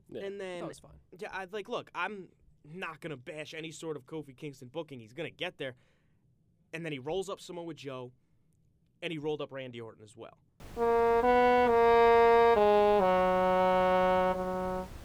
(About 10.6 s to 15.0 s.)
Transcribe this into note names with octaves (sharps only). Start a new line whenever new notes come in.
A#3
B3
A#3
G#3
F#3
F#3